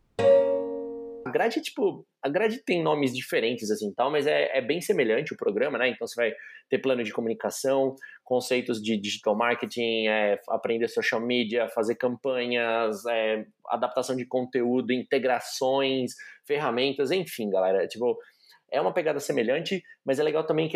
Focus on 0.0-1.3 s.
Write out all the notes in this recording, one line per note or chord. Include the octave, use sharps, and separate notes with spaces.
A#3 C#4